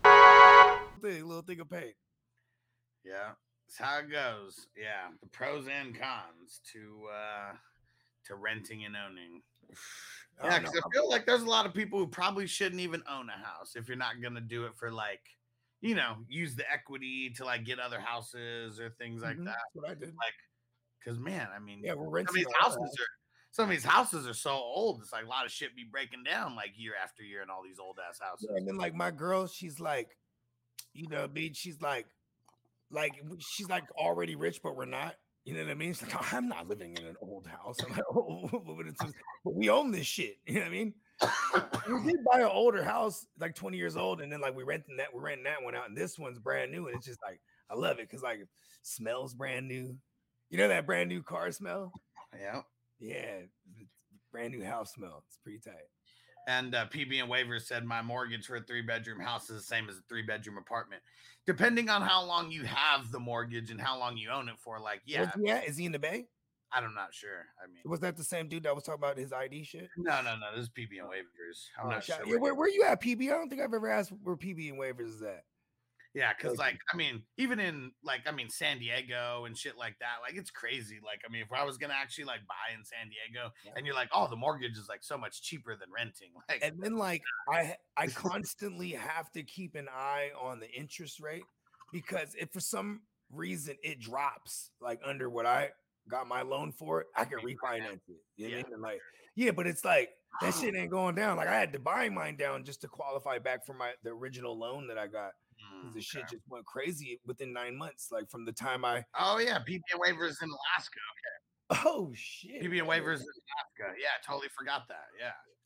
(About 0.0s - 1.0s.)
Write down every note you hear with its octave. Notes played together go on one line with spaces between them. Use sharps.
G#4 A#4 C#5 F#5 B5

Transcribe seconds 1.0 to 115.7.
thing, little thing of paint. yeah, that's how it goes. Yeah, the pros and cons to uh to renting and owning. Yeah, because know. I feel like there's a lot of people who probably shouldn't even own a house if you're not gonna do it for like, you know, use the equity to like get other houses or things like Mhm, that. That's what I did. Because man, I mean, Yeah, we're some renting. of these houses are some of these houses are so old. It's like a lot of shit be breaking down like year after year in all these old ass houses. Yeah, and then like my girl, she's like, you know, I mean, she's like, like she's like already rich, but we're not. You know what I mean? She's like, oh, I'm not living in an old house. I'm like, oh, but, it's just- but we own this shit. You know what I mean? we did buy an older house, like 20 years old, and then like we renting that, we're renting that one out, and this one's brand new, and it's just like I love it because like smells brand new. You know that brand new car smell? yeah. Yeah, brand new house smell. It's pretty tight. And uh, PB and Waivers said my mortgage for a three bedroom house is the same as a three bedroom apartment. Depending on how long you have the mortgage and how long you own it for, like, yeah, at? Is he in the Bay? I'm not sure. I mean, Was that the same dude that was talking about his ID shit? no, no, no. This is PB and Waivers. I'm Oh, not sure. yeah, where, where you at, PB? I don't think I've ever asked where PB and waivers is at. Yeah, because like I mean, even in like I mean San Diego and shit like that, like it's crazy. Like I mean, if I was gonna actually like buy in San Diego, Yeah. and you're like, oh, the mortgage is like so much cheaper than renting. Like, And then like I I constantly have to keep an eye on the interest rate because if for some reason it drops like under what I got my loan for it, I can refinance it. You I Yeah. mean? And like, yeah, but it's like that shit ain't going down. Like I had to buy mine down just to qualify back for my the original loan that I got. 'Cause The shit just went crazy within nine months. Like from the time I Oh yeah, PPA waivers in Alaska. oh shit, PPA waivers in Alaska. Yeah, totally forgot that. Yeah.